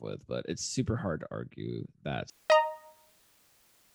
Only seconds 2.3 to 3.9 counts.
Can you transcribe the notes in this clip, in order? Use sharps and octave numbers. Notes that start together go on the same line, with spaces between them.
D#5 A#5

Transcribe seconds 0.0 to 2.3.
with, but it's super hard to argue that.